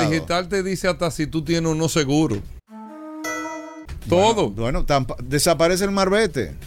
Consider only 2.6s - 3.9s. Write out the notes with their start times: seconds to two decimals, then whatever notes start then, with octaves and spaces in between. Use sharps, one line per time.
2.69 A3
2.87 D#4
3.24 B4 E5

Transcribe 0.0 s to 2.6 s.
placa digital te dice hasta si tú tienes o no seguro.